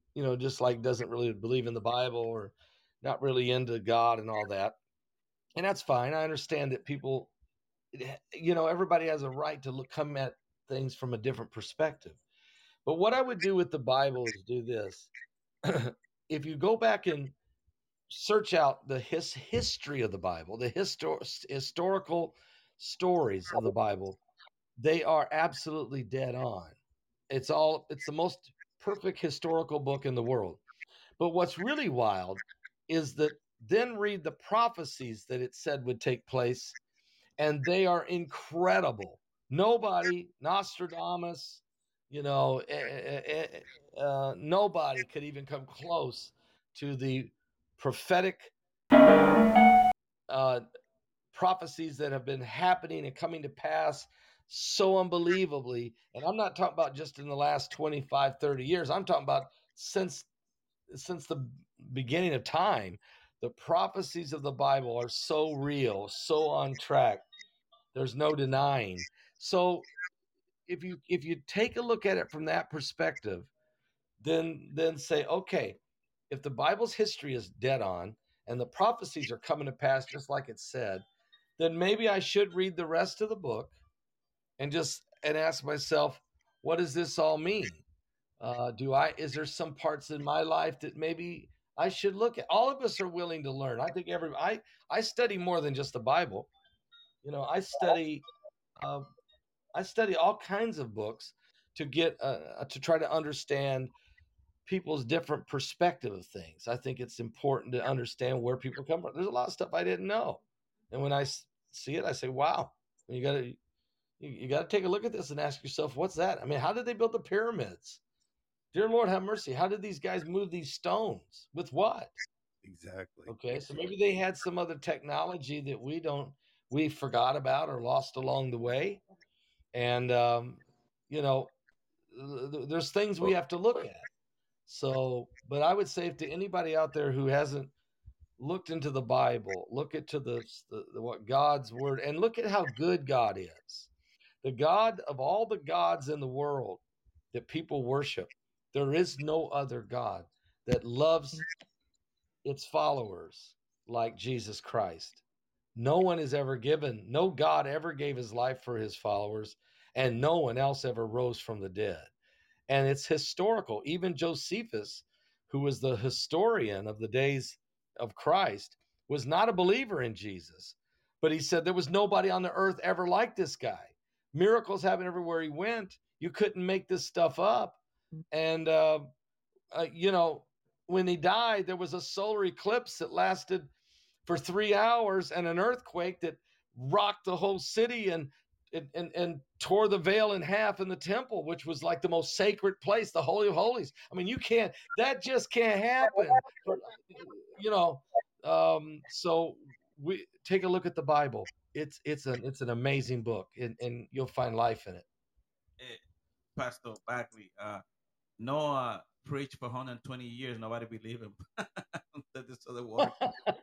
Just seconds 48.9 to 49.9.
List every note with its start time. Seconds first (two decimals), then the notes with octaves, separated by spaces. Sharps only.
48.92 D#2 B3 C#4 D#5 E5
49.06 D3 G3 A#4 B4 D5
49.36 A3
49.56 F#5